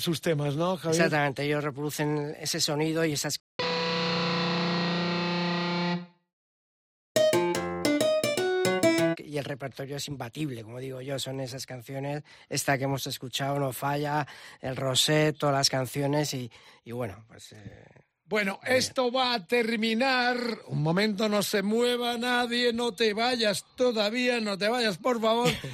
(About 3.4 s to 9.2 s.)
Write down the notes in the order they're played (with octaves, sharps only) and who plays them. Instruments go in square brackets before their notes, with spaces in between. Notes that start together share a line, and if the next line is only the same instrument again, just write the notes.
[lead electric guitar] F3 B4
[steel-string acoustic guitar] D#5
F3
F2
D4
D#5
D5
F#4
F#3
E4
E3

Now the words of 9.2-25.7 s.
y el repertorio es imbatible, como digo yo, son esas canciones, esta que hemos escuchado, No Falla, el Rosé, todas las canciones y, y bueno, pues... eh, Bueno, esto va a terminar. Un momento, no se mueva nadie, no te vayas todavía, no te vayas, por favor,